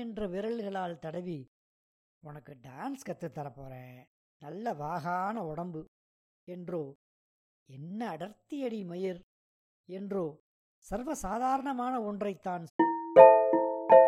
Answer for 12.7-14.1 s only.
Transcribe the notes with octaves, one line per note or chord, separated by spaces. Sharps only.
E4
A4 C5 E5 A5
E4
C5 E5 A5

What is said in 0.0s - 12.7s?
என்ற விரல்களால் தடவி உனக்கு டான்ஸ் கத்து நல்ல வாகான உடம்பு என்றோ என்ன அடர்த்தியடி மயிர் என்றோ சர்வசாதாரணமான ஒன்றைத்தான்